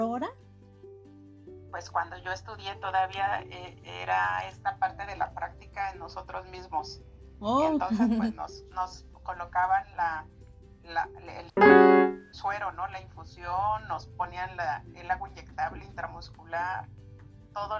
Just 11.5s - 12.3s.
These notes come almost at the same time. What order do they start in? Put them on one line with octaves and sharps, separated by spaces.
G3 G#4 C#4 F#4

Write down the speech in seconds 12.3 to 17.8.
suero, ¿no? La infusión, nos ponían la, el agua inyectable intramuscular, todo